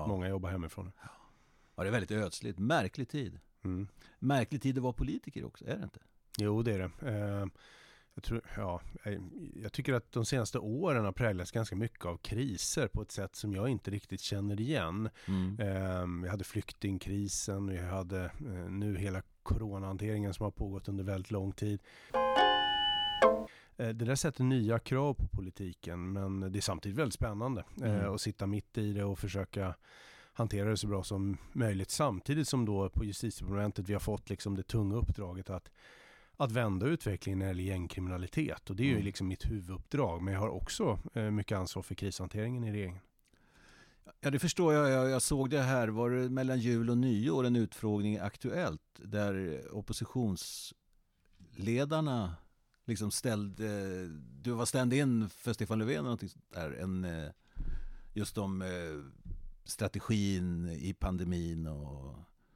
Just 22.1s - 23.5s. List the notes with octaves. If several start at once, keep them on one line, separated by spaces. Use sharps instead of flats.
A#3 C5 G#5 C6
D4 F#4 G#4 G#5 F#6 A6 F#7
A3 A#3 D#4 C5 C6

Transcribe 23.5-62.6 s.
Eh, Det där sätter nya krav på politiken men det är samtidigt väldigt spännande eh, Mm. att sitta mitt i det och försöka hantera det så bra som möjligt. Samtidigt som då på justitiedepartementet vi har fått liksom det tunga uppdraget att att vända utvecklingen när det gäller gängkriminalitet och det är ju Mm. liksom mitt huvuduppdrag men jag har också eh, mycket ansvar för krishanteringen i regeringen. Ja, det förstår jag. jag. Jag såg det här, var det mellan jul och nyår, en utfrågning Aktuellt där oppositionsledarna liksom ställde, du var stand-in för Stefan Löfven eller där, en, eh, just om eh, strategin i pandemin och,